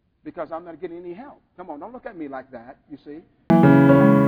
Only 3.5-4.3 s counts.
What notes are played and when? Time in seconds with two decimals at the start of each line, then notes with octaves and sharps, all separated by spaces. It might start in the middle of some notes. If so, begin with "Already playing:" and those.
Already playing: E3 F#3 A#3
3.63 C#3
3.89 C#4
4.01 G#3